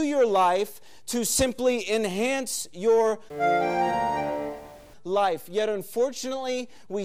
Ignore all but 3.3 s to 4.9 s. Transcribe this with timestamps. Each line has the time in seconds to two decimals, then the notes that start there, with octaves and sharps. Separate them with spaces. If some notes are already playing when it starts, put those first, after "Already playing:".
Already playing: D3
3.39 F3 F5
3.60 A#3 G5
3.80 D2 A#5
4.01 D3
4.15 G5